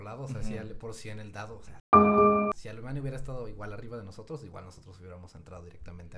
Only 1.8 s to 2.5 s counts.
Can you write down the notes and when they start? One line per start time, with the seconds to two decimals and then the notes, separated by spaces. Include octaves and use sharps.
1.93 G#3 D6
2.18 G#3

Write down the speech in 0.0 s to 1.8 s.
lado, o sea, si por si en el dado, o sea,